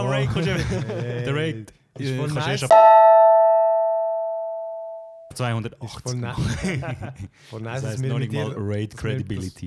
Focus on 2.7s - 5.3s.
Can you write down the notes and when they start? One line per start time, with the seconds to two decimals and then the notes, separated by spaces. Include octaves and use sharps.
2.71 E5 A5